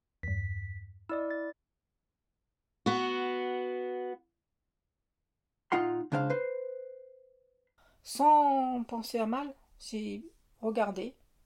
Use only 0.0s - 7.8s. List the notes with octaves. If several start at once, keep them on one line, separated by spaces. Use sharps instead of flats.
E2 G2 B6
E4 D5 D#5 E6
A6
B3 F#4
A#2 D#4 F4 F#5 C6
C#2 C#3 D4 C5 F5
B4 C5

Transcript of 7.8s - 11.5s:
Sans penser à mal, c'est regarder.